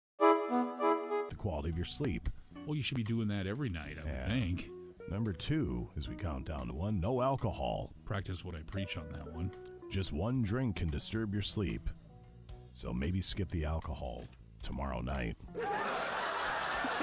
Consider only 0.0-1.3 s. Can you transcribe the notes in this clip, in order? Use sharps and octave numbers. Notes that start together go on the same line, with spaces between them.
E4 G#4 D5
B3
E4 G#4 D5
G#4